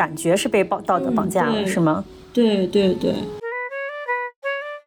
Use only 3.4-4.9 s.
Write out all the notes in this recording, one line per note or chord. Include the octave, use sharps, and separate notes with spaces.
A#4
B4
C#5
D5
B4
C#5
D5